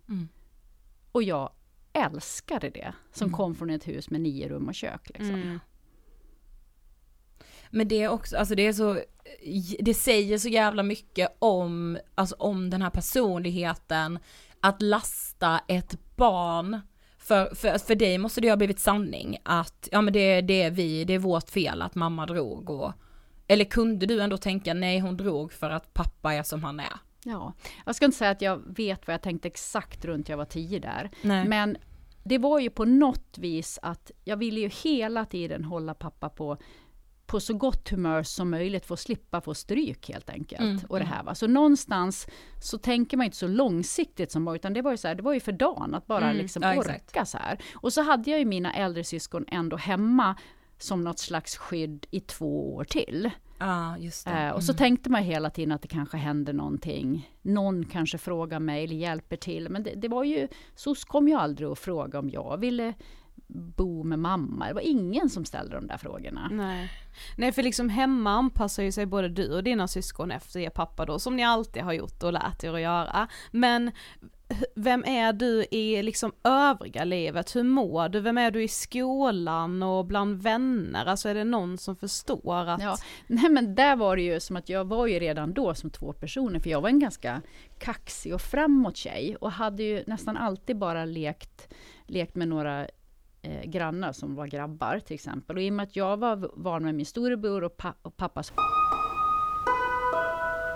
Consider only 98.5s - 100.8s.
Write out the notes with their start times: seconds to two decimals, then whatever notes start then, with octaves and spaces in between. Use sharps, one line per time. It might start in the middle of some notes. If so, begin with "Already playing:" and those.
98.58 D#6
98.92 D#6
99.67 B4
100.13 E5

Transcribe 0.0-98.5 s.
Mm. Och jag älskade det, som mm. kom från ett hus med nio rum och kök. Liksom. Mm. Men det är också, alltså det är så, det säger så jävla mycket om, alltså om den här personligheten, att lasta ett barn för, för, för dig måste det ha blivit sanning att, ja men det, det är vi, det är vårt fel att mamma drog och, eller kunde du ändå tänka nej hon drog för att pappa är som han är? Ja, jag ska inte säga att jag vet vad jag tänkte exakt runt jag var tio där, nej. men det var ju på något vis att jag ville ju hela tiden hålla pappa på på så gott humör som möjligt för att slippa få stryk helt enkelt. Mm, och det här, va? Så någonstans så tänker man inte så långsiktigt som barn, utan det var ju, så här, det var ju för dagen att bara mm, liksom ja, orka exakt. så här. Och så hade jag ju mina äldre syskon ändå hemma som något slags skydd i två år till. Ah, just eh, och så mm. tänkte man hela tiden att det kanske händer någonting. Någon kanske frågar mig eller hjälper till. Men det, det var ju, SOS kom ju aldrig att fråga om jag ville bo med mamma. Det var ingen som ställde de där frågorna. Nej. Nej för liksom hemma anpassar ju sig både du och dina syskon efter er pappa då, som ni alltid har gjort och lärt er att göra. Men vem är du i liksom övriga livet? Hur mår du? Vem är du i skolan och bland vänner? Alltså är det någon som förstår att... Ja, nej men där var det ju som att jag var ju redan då som två personer, för jag var en ganska kaxig och framåt tjej och hade ju nästan alltid bara lekt, lekt med några eh, grannar som var grabbar till exempel. Och i och med att jag var van med min storebror och, pa och pappas